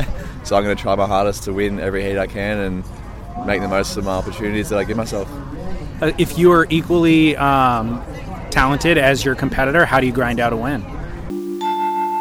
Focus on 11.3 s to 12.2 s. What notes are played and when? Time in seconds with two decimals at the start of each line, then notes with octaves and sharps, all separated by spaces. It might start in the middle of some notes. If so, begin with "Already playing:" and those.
Already playing: G3 D4 F4
11.61 A5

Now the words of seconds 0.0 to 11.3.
so I'm going to try my hardest to win every heat I can and make the most of my opportunities that I give myself. Uh, if you are equally um, talented as your competitor, how do you grind out a win?